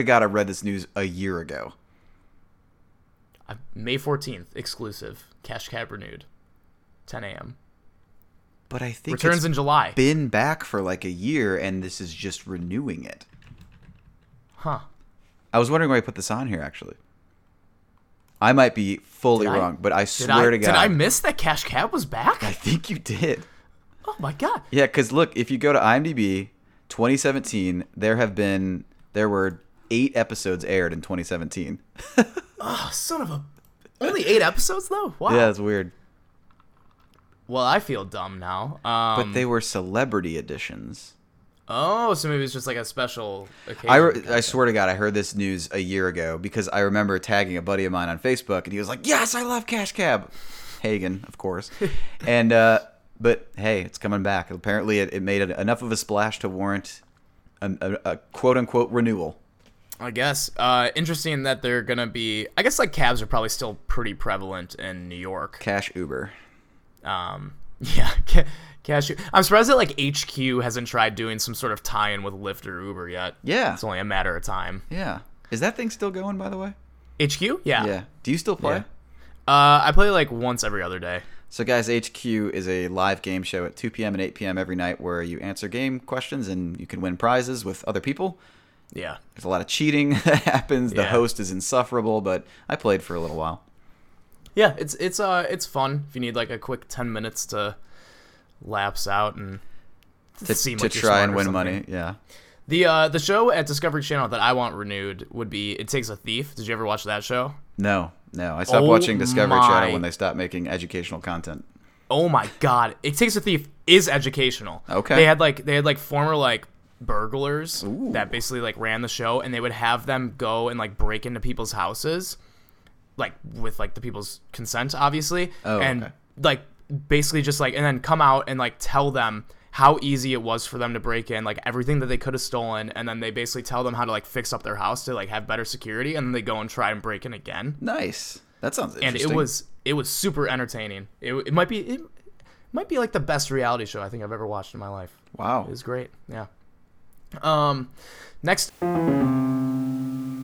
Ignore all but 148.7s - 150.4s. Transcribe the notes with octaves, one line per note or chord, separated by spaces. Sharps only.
F3
E3
C#3
C3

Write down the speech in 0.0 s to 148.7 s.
to God, I read this news a year ago. Uh, May fourteenth, exclusive. Cash Cab renewed, 10 a.m. But I think Returns it's in July. been back for like a year, and this is just renewing it. Huh. I was wondering why I put this on here. Actually, I might be fully I- wrong, but I swear I, to God, did I miss that Cash Cab was back? I think you did. Oh my god. Yeah, because look, if you go to IMDb, 2017, there have been there were eight episodes aired in 2017. Oh, son of a. Only eight episodes though. Wow. Yeah, that's weird. Well, I feel dumb now. Um, But they were celebrity editions. Oh, so maybe it's just like a special occasion. I, re- I swear to God, I heard this news a year ago because I remember tagging a buddy of mine on Facebook, and he was like, "Yes, I love Cash Cab." Hagen, of course. and uh, but hey, it's coming back. Apparently, it, it made enough of a splash to warrant a, a, a quote unquote renewal. I guess. Uh, interesting that they're gonna be. I guess like cabs are probably still pretty prevalent in New York. Cash Uber. Um, yeah, ca- cash. I'm surprised that like HQ hasn't tried doing some sort of tie-in with Lyft or Uber yet. Yeah, It's only a matter of time. yeah. Is that thing still going? By the way. HQ? Yeah. Yeah. Do you still play? Yeah. Uh, I play like once every other day. So, guys, HQ is a live game show at 2 p.m. and 8 p.m. every night where you answer game questions and you can win prizes with other people. Yeah. There's a lot of cheating that happens. The Yeah. host is insufferable, but I played for a little while. Yeah, it's it's uh it's fun if you need like a quick ten minutes to lapse out and To, seem to like try and win money. Yeah. The uh the show at Discovery Channel that I want renewed would be It Takes a Thief. Did you ever watch that show? No, no. I stopped Oh watching Discovery my. Channel when they stopped making educational content. Oh my god, It Takes a Thief is educational. Okay. They had like they had like former like burglars Ooh. that basically like ran the show and they would have them go and like break into people's houses like with like the people's consent obviously Oh, and okay. like basically just like and then come out and like tell them how easy it was for them to break in like everything that they could have stolen and then they basically tell them how to like fix up their house to like have better security and then they go and try and break in again Nice. That sounds and it was it was super entertaining it, it might be it might be like the best reality show i think i've ever watched in my life wow. it was great. Yeah. Um, next